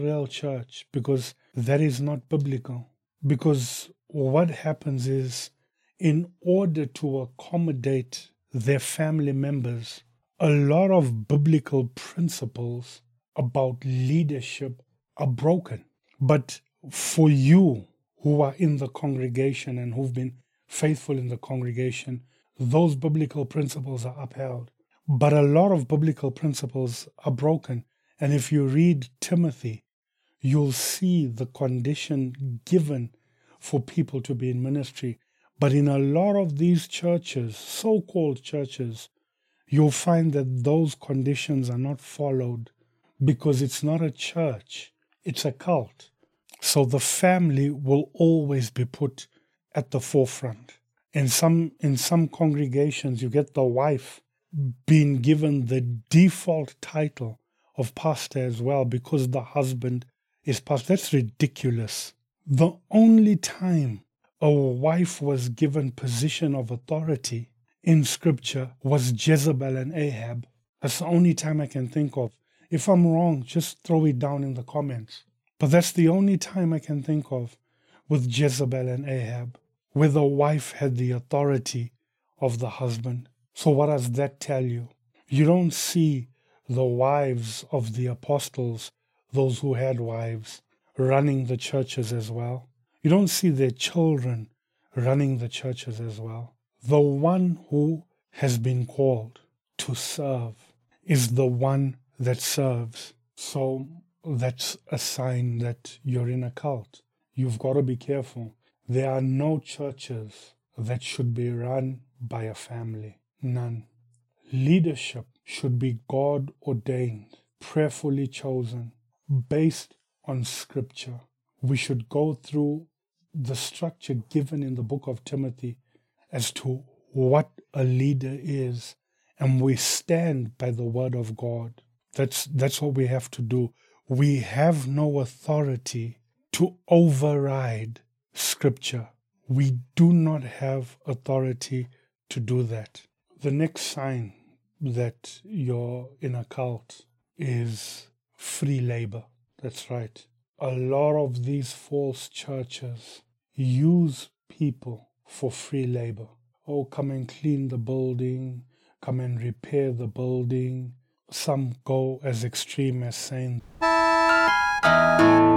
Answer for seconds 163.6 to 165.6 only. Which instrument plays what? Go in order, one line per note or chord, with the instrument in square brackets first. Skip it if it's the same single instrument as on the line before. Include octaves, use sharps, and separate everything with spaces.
[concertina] E4 A5
[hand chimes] B5 F6
[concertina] G#5 [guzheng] C6
[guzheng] E2 D#4 B5 [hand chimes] E5 D#6 F6 [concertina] G#5
[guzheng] A2 A3 [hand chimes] E4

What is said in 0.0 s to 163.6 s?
real church because that is not biblical. Because what happens is, in order to accommodate their family members, a lot of biblical principles about leadership are broken. But for you who are in the congregation and who've been faithful in the congregation, those biblical principles are upheld. But a lot of biblical principles are broken. And if you read Timothy, you'll see the condition given for people to be in ministry. But in a lot of these churches, so called churches, you'll find that those conditions are not followed because it's not a church, it's a cult. So the family will always be put at the forefront. In some in some congregations you get the wife being given the default title of pastor as well because the husband is pastor. That's ridiculous. The only time a wife was given position of authority in scripture was Jezebel and Ahab. That's the only time I can think of. If I'm wrong, just throw it down in the comments. But that's the only time I can think of with Jezebel and Ahab, where the wife had the authority of the husband. So, what does that tell you? You don't see the wives of the apostles, those who had wives, running the churches as well. You don't see their children running the churches as well. The one who has been called to serve is the one that serves. So that's a sign that you're in a cult. You've got to be careful. There are no churches that should be run by a family. None. Leadership should be God ordained, prayerfully chosen, based on scripture. We should go through the structure given in the book of Timothy as to what a leader is, and we stand by the word of God. That's, that's what we have to do. We have no authority to override scripture. We do not have authority to do that. The next sign that you're in a cult is free labor. That's right. A lot of these false churches use people for free labor. Oh, come and clean the building, come and repair the building, some go as extreme as saying